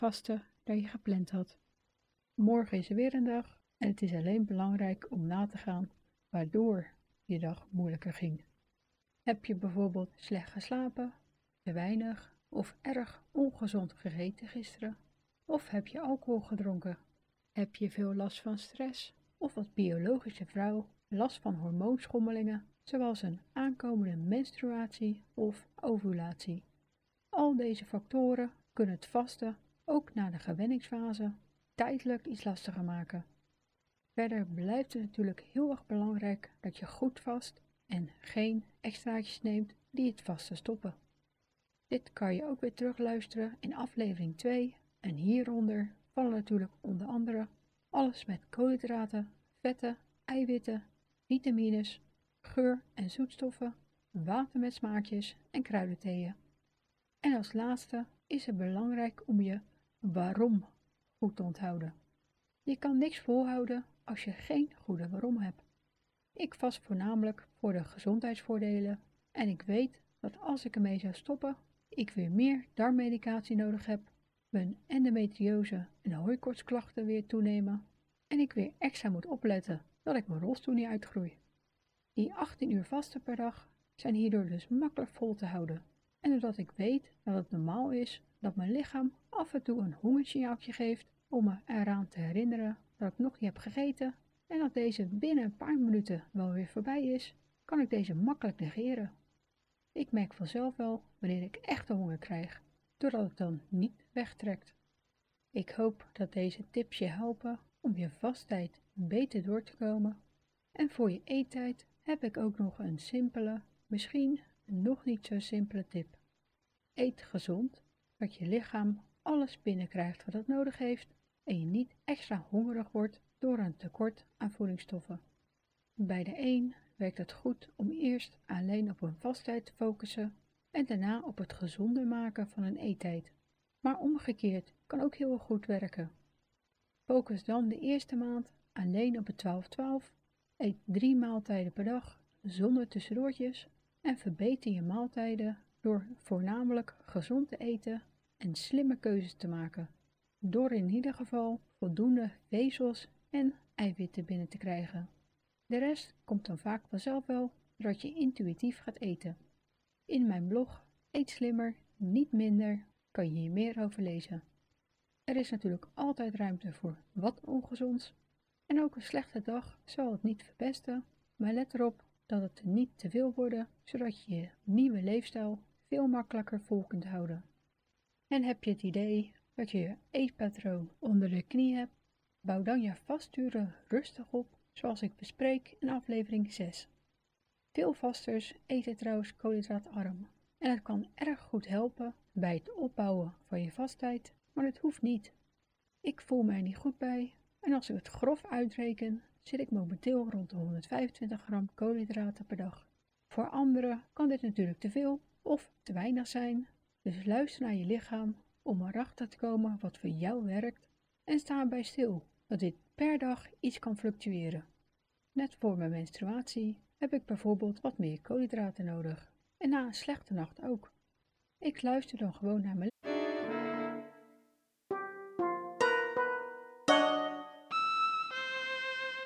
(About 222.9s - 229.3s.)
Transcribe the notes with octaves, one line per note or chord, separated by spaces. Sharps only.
D4 D#4 F#4 G#4 D5 E5
D3 A#3 D4 E4
G4
F4
A#4 B4 A#5
B4
D4 C#5 D#5 F#5
E6
C5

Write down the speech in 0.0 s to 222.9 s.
vasten dan je gepland had. Morgen is er weer een dag en het is alleen belangrijk om na te gaan waardoor je dag moeilijker ging. Heb je bijvoorbeeld slecht geslapen, te weinig of erg ongezond gegeten gisteren? Of heb je alcohol gedronken? Heb je veel last van stress? Of als biologische vrouw last van hormoonschommelingen, zoals een aankomende menstruatie of ovulatie? Al deze factoren kunnen het vasten, ook na de gewenningsfase, tijdelijk iets lastiger maken. Verder blijft het natuurlijk heel erg belangrijk dat je goed vast en geen extraatjes neemt die het vasten stoppen. Dit kan je ook weer terugluisteren in aflevering 2 en hieronder vallen natuurlijk onder andere alles met koolhydraten, vetten, eiwitten, vitamines, geur- en zoetstoffen, water met smaakjes en kruidentheeën. En als laatste is het belangrijk om je waarom goed te onthouden. Je kan niks volhouden als je geen goede waarom hebt. Ik vast voornamelijk voor de gezondheidsvoordelen en ik weet dat als ik ermee zou stoppen, ik weer meer darmmedicatie nodig heb, mijn endometriose en hooikortsklachten weer toenemen en ik weer extra moet opletten dat ik mijn rolstoel niet uitgroei. Die 18 uur vasten per dag zijn hierdoor dus makkelijk vol te houden. En doordat ik weet dat het normaal is dat mijn lichaam af en toe een hongersignaaltje geeft om me eraan te herinneren dat ik nog niet heb gegeten en dat deze binnen een paar minuten wel weer voorbij is, kan ik deze makkelijk negeren. Ik merk vanzelf wel wanneer ik echte honger krijg, doordat het dan niet wegtrekt. Ik hoop dat deze tips je helpen om je vasttijd beter door te komen. En voor je eettijd heb ik ook nog een simpele, misschien nog niet zo simpele tip. Eet gezond, dat je lichaam alles binnenkrijgt wat het nodig heeft en je niet extra hongerig wordt door een tekort aan voedingsstoffen. Bij de een werkt het goed om eerst alleen op een vasttijd te focussen en daarna op het gezonder maken van een eettijd. Maar omgekeerd kan ook heel goed werken. Focus dan de eerste maand alleen op het 12-12, eet drie maaltijden per dag zonder tussendoortjes en verbeter je maaltijden door voornamelijk gezond te eten en slimme keuzes te maken, door in ieder geval voldoende vezels en eiwitten binnen te krijgen. De rest komt dan vaak vanzelf wel doordat je intuïtief gaat eten. In mijn blog Eet slimmer, niet minder kan je hier meer over lezen. Er is natuurlijk altijd ruimte voor wat ongezonds en ook een slechte dag zal het niet verpesten, maar let erop dat het niet te veel worden, zodat je je nieuwe leefstijl veel makkelijker vol kunt houden. En heb je het idee dat je je eetpatroon onder de knie hebt, bouw dan je vasturen rustig op, zoals ik bespreek in aflevering 6. Veel vasters eten trouwens koolhydraatarm en het kan erg goed helpen bij het opbouwen van je vasttijd, maar het hoeft niet. Ik voel mij niet goed bij en als ik het grof uitreken, zit ik momenteel rond de 125 gram koolhydraten per dag. Voor anderen kan dit natuurlijk te veel of te weinig zijn, dus luister naar je lichaam om erachter te komen wat voor jou werkt en sta bij stil dat dit per dag iets kan fluctueren. Net voor mijn menstruatie heb ik bijvoorbeeld wat meer koolhydraten nodig en na een slechte nacht ook. Ik luister dan gewoon naar mijn